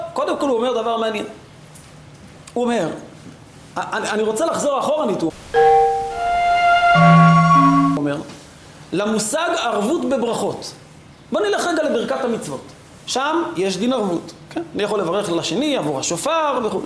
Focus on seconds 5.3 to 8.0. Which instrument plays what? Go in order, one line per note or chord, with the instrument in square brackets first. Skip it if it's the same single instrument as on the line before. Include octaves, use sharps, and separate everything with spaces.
[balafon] A#4 G5
[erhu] F5
[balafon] E3 [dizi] C#6
[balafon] C#4